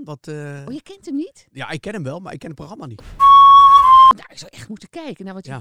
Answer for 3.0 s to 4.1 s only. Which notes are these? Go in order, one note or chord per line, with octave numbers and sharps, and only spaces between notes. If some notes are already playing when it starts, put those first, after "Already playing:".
C#6
C6